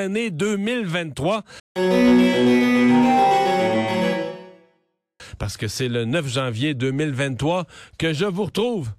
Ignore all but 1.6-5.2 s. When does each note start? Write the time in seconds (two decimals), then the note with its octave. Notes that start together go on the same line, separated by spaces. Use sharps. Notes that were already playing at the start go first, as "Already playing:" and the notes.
1.76 F#3
1.91 B3
2.05 F#3
2.19 E4
2.33 B2
2.47 B3
2.61 B3
2.75 B2
2.89 D#3
3.03 C4
3.17 G3
3.31 F#4
3.46 F#3
3.59 A2
3.73 A2
3.88 F#3
4.01 E3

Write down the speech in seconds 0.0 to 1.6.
année 2023